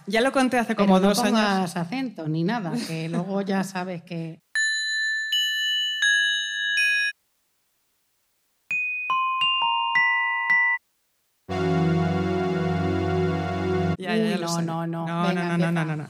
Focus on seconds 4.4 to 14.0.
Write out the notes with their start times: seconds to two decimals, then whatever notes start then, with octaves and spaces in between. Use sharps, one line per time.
4.55 A6
5.32 F#7
6.02 G#6
6.77 D#7
8.71 D#7
9.10 C6
9.41 F7
9.62 A#5
9.95 B6
10.50 B6
11.48 F#2 E3 F#4 F5